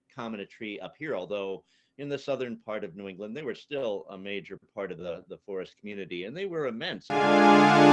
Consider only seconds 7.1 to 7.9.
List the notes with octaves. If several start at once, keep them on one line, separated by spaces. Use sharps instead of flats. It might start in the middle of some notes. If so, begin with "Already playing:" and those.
Already playing: D3 G#3 D4 F4 F5 G#5
F#5 A5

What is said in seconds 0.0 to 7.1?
common a tree up here, although in the southern part of New England, they were still a major part of the, the forest community, and they were immense.